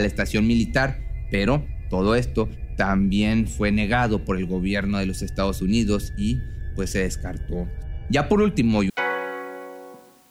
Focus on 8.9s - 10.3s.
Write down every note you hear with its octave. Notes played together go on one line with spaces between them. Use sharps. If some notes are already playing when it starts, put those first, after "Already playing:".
F#3 C#4 B4 F#5